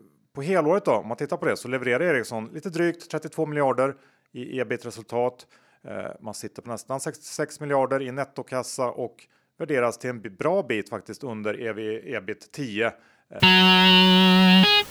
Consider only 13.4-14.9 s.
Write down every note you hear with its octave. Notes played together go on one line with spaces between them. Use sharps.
F#3
G#4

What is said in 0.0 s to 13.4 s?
på helåret då, om man tittar på det, så levererar Ericsson lite drygt 32 miljarder i ebit-resultat. Man sitter på nästan 66 miljarder i nettokassa och värderas till en bra bit faktiskt under EV, ebit 10.